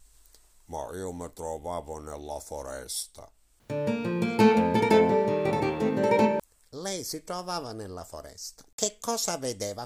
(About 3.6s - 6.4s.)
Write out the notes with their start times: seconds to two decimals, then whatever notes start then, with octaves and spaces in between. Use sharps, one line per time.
3.70 D3
3.87 A#3
4.05 F3
4.22 A#3
4.39 A3 A#3 A4
4.57 F2
4.74 A#3 A4
4.82 A#4
4.90 F2 A3 A4
5.09 G3
5.28 D#3
5.45 D#2 G4
5.53 A4
5.62 D#3 G4
5.80 A3 C4 A4
5.97 G3
6.04 A4
6.11 A#4
6.14 D#3 A3 A4